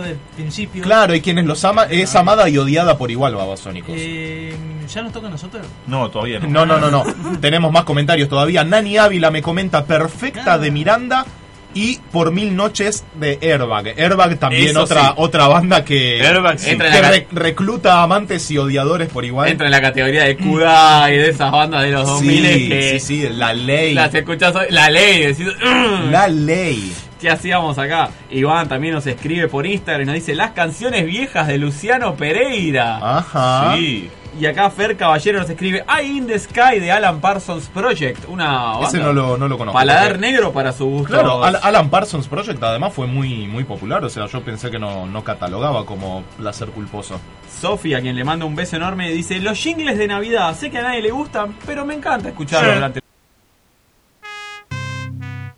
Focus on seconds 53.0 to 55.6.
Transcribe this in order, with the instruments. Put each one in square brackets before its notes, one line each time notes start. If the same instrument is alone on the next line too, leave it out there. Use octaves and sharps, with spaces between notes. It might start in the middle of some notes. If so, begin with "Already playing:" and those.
[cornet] G#4
[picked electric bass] G2 C3 C4 [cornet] C5
[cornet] B3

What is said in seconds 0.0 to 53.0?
del principio. Claro, y quienes los ama, es amada y odiada por igual, babasónicos. Eh, ¿Ya nos toca a nosotros? No, todavía no. No, no, no, no. Tenemos más comentarios todavía. Nani Ávila me comenta perfecta Ah. de Miranda y por mil noches de Airbag. Airbag también Eso otra sí. otra banda que, Airbag sí. Entra en que la re- recluta amantes y odiadores por igual. Entra en la categoría de Kudai y de esas bandas de los 2000 sí, que sí, sí, la ley. las escuchás hoy. La ley, decís, "Ugh". La ley. ¿Qué hacíamos acá? Iván también nos escribe por Instagram y nos dice las canciones viejas de Luciano Pereira. Ajá. Sí. Y acá Fer Caballero nos escribe I in the Sky de Alan Parsons Project. Una banda Ese no lo, no lo conozco. paladar negro para su gusto. Claro, Al- Alan Parsons Project además fue muy, muy popular, o sea, yo pensé que no, no catalogaba como placer culposo. Sofi, a quien le manda un beso enorme, dice los jingles de Navidad. Sé que a nadie le gustan, pero me encanta escucharlos durante